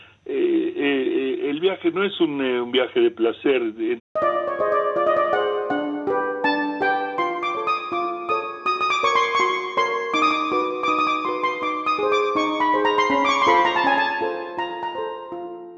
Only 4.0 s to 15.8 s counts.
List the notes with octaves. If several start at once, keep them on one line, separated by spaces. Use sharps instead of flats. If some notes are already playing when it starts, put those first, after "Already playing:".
D#5
F4 D5
C#5
G#4 C5 D#5
D5
F4 D5
D#5
D5
G#4 C5 F#5
D4 F#5
G4 B4
D4 A5
G4 B4 G5
F4 C6
D6
A4 C#5
D#6
F4 D6
A4 C#5 D#6
F#4 D#6
D#6
D6
A#4 C#5 C#6
C6
C#6
F#4 C6
A#4 C#5 C6
D#4 D6
D#6
D6
F#4 B4 D6
D6
D#4 D#6
D#6
D6
F#4 B4 C6
C6
D#4 D6
D#6
G#4 C5
D6
D#4 C#6
B5
G#4 C5
A#5
C6
C#4 B5
D6
C#6
C6
F4 A4 C5 B5
A#5
A5
C#4 G#5
A5
F4 A4 C5
F4 A#5
A#5
A4 C5
F4